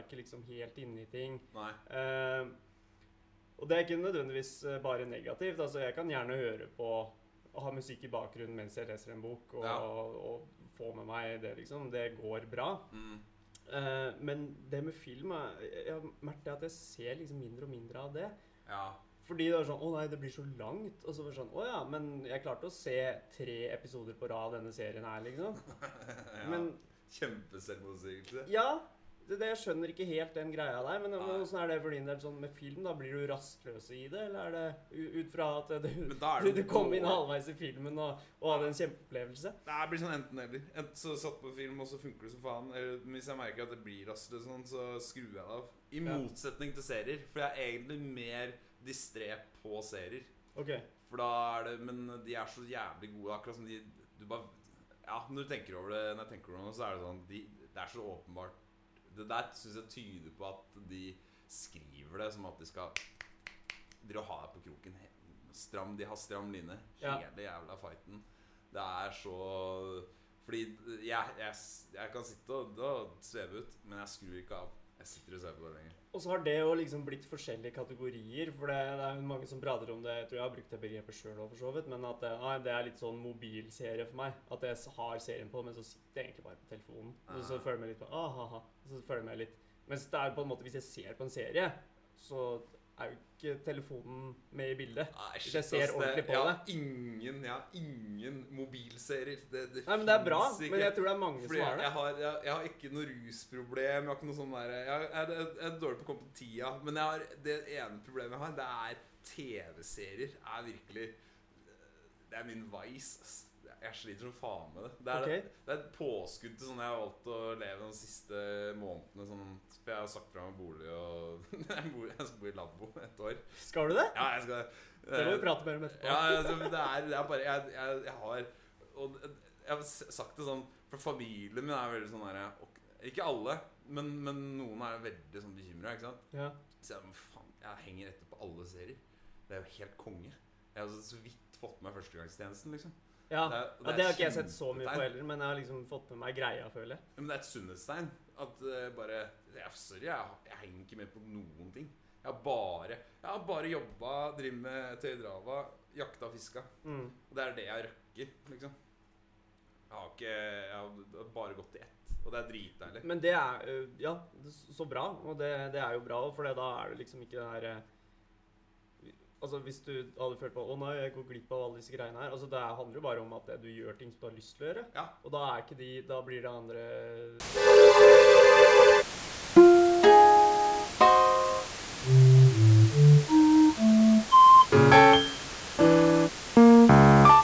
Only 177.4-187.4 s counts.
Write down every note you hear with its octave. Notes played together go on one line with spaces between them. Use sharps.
G#4 B4 C5 D5 A5
F4
D#4 G#4 G#5
F#4 C5 D#5
C3
A2
D3
D#4
A3
C6
A#2 C#3
C#4 A4 G5 G#6
G7
E3 D4
A#3
C#2
A5 D6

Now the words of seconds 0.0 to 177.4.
ikke liksom helt inne i ting. Eh, og det er ikke nødvendigvis bare negativt. Altså, jeg kan gjerne høre på og ha musikk i bakgrunnen mens jeg leser en bok, og, Ja. og, og få med meg det, liksom. Det går bra. Mm. Uh, men det med film er, Jeg har merket at jeg ser liksom mindre og mindre av det. Ja. Fordi det er sånn Å nei, det blir så langt. Og så var det sånn Å ja, men jeg klarte å se tre episoder på rad denne serien her, liksom. ja. Men Kjempeselvmotsigelse. ja, det, det, jeg skjønner ikke helt den greia der. Men åssen er det for din del sånn med film? da Blir du rastløs i det, eller er det ut fra at du, du, du kom inn halvveis i filmen og, og hadde en kjempeopplevelse? Det blir sånn enten-eller. Enten så satt på film, og så funker det som faen. Eller hvis jeg merker at det blir rastløs, sånn, så skrur jeg det av. I motsetning til serier. For jeg er egentlig mer distré på serier. Okay. For da er det Men de er så jævlig gode. Akkurat som de Du bare Ja, når du tenker over det Når jeg tenker over det så er det sånn de, Det er så åpenbart Det der syns jeg tyder på at de skriver det som at de skal Dere ha deg på kroken. Stram, de har stram line. Ja. Hele jævla fighten. Det er så Fordi jeg, jeg, jeg kan sitte og, og sveve ut, men jeg skrur ikke av. Jeg sitter og ser på det lenger. Og så har det jo liksom blitt forskjellige kategorier. For det, det er jo mange som prater om det. Jeg tror jeg har brukt det begrepet sjøl òg, for så vidt. Men at det, nei, det er litt sånn mobilserie for meg. At jeg har serien på, men så sitter jeg egentlig bare på telefonen. Og så føler følger jeg med litt på ah, ha, ha. Så følger jeg med litt Mens det er på en måte hvis jeg ser på en serie, så er jo ikke telefonen med i bildet. Nei, Hvis jeg ser ordentlig på jeg har. Ingen, jeg har ingen mobilserier. Det, det Nei, men det er bra. ikke. Men jeg tror det er mange Fordi som har det. jeg, har, jeg, jeg har ikke noe rusproblem. Jeg har ikke noe sånn der, jeg, jeg, jeg, jeg er dårlig på å komme på tida. Men jeg har, det ene problemet jeg har, det er TV-serier. er virkelig Det er min vice. ass. Jeg sliter som faen med det. Det er, okay. det er et påskudd til sånn jeg har valgt å leve de siste månedene. Sånn, for jeg har sagt fra meg bolig og jeg, bor, jeg skal bo i lavvo et år. Skal du det? Ja, jeg skal Det må vi prate mer om etterpå. ja, altså, det, er, det er bare Jeg, jeg, jeg har Og jeg har sagt det sånn For familien min er veldig sånn der ok, Ikke alle, men, men noen er veldig sånn bekymra. Ikke sant? Ja. Så jeg, faen, jeg henger etter på alle serier. Det er jo helt konge. Jeg har så- vidt fått med førstegangstjenesten, liksom. Ja. Det er- det er det har ikke jeg sett så mye på heller, men jeg har liksom fått med meg greia, føler jeg. Men det er et sunnhetstegn. At uh, bare jeg, Sorry, jeg, jeg henger ikke med på noen ting. Jeg har bare Jeg har bare jobba, driver med tøydrava, jakta og fiska. Mm. Og det er det jeg røkker, liksom. Jeg har ikke Jeg har bare gått i ett. Og det er dritdeilig. Men det er Ja, det- så bra. Og det, det er jo bra, for da er det liksom ikke det her ø, Altså Hvis du hadde følt på Å nei, jeg går glipp av alle disse greiene her Altså Det handler jo bare om at du gjør ting som du har lyst til å gjøre. Ja. Og da er ikke de Da blir det andre